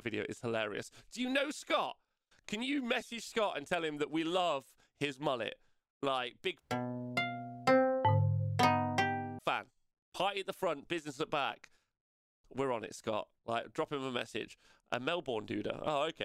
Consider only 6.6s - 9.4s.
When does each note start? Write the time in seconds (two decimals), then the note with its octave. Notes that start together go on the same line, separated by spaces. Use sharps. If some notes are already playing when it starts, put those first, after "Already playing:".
6.71 B2
7.17 F5
7.67 C4
8.05 G#2 D3
8.59 B3 D#4
8.98 G4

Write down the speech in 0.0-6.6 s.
video is hilarious. Do you know Scott? Can you message Scott and tell him that we love his mullet? Like, big